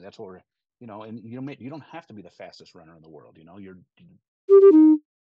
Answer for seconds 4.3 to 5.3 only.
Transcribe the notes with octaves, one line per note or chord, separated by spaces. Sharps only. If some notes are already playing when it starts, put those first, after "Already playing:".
G4
G4
D#4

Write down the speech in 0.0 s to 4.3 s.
That's what we're you know, and you know, you don't have to be the fastest runner in the world. You know, you're